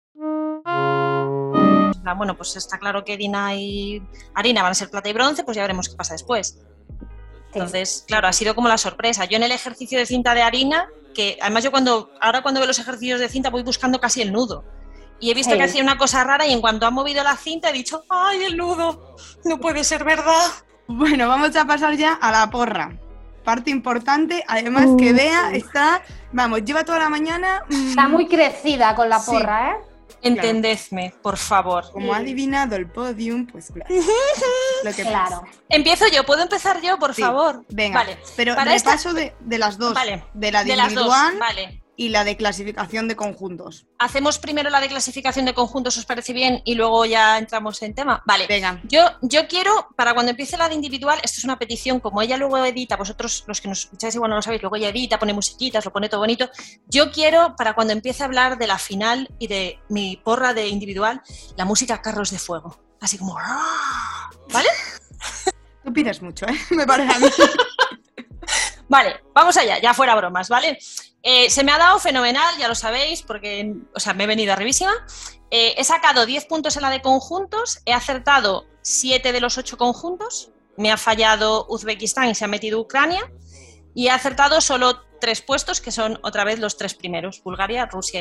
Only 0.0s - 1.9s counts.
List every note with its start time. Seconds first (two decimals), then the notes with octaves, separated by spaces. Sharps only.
0.18 D#4
0.67 C#3 F4
1.54 D1 G3 D4 D#5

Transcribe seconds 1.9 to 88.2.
en plan, bueno, pues está claro que Dina y Arina van a ser plata y bronce, pues ya veremos qué pasa después. Entonces, claro, ha sido como la sorpresa. Yo en el ejercicio de cinta de harina, que además yo cuando, ahora cuando veo los ejercicios de cinta voy buscando casi el nudo. Y he visto Sí. que hacía una cosa rara y en cuanto ha movido la cinta he dicho, ¡ay, el nudo! No puede ser verdad. Bueno, vamos a pasar ya a la porra. Parte importante, además que Uh, Bea sí. está, vamos, lleva toda la mañana. mm, Está muy crecida con la Sí. porra, ¿eh? Entendedme, por favor. Como ha adivinado el podium, pues claro. Lo que Claro. pasa. Empiezo yo, ¿puedo empezar yo, por Sí, favor? Venga, Vale. pero para esta- de, de las dos. Vale, De la de De las dos, vale. Y la de clasificación de conjuntos. Hacemos primero la de clasificación de conjuntos, ¿os parece bien? Y luego ya entramos en tema. Vale. Venga. Yo, yo quiero, para cuando empiece la de individual, esto es una petición, como ella luego edita, vosotros los que nos escucháis igual no lo sabéis, luego ella edita, pone musiquitas, lo pone todo bonito. Yo quiero, para cuando empiece a hablar de la final y de mi porra de individual, la música Carros de Fuego. Así como... ¡ah! ¿Vale? Tú pides mucho, ¿eh? Me parece a mí. Vale, vamos allá, ya fuera bromas, ¿vale? Eh, se me ha dado fenomenal, ya lo sabéis, porque, o sea, me he venido arribísima. Eh, he sacado 10 puntos en la de conjuntos, he acertado 7 de los 8 conjuntos, me ha fallado Uzbekistán y se ha metido Ucrania, y he acertado solo 3 puestos, que son otra vez los tres primeros, Bulgaria, Rusia